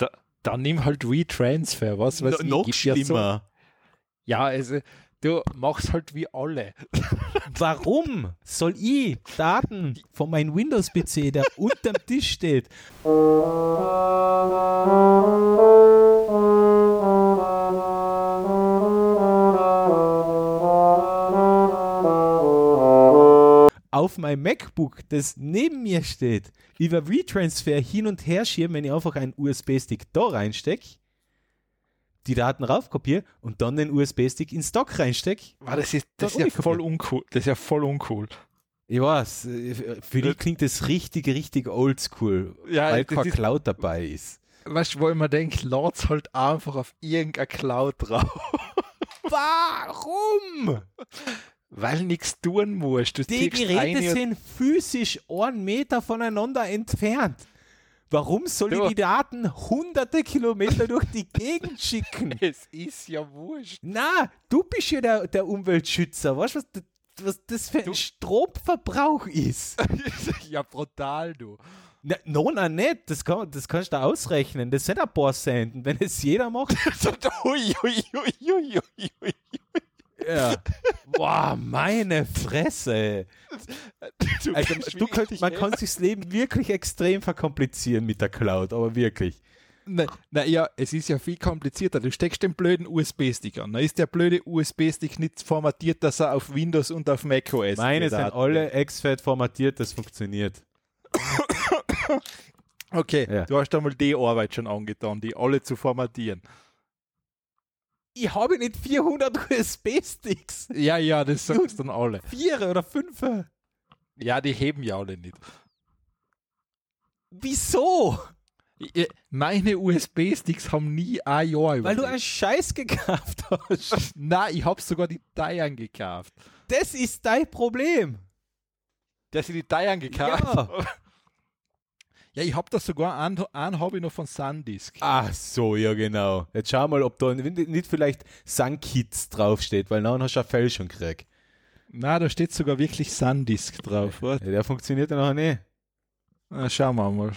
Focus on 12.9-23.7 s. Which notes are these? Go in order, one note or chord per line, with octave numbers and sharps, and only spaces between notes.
D#3
E3
F#3
F#3
G3
G#3
A3
G#3
G3
F#3
F#3
G3
G#3
G3
F#3
E3
E3
F3
F#3
G3
F#3
E3
D3
C3
D3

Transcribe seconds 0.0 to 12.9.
Da, dann nimm halt Retransfer, was weiß No, ich. noch Gibt ja so- schlimmer. Ja, also, du machst halt wie alle. Warum soll ich Daten von meinem Windows-PC, der unterm Tisch steht,